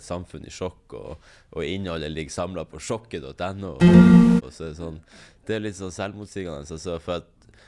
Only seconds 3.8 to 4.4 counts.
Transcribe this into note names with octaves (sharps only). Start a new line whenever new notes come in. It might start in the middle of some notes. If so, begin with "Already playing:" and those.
F3
A3
A#3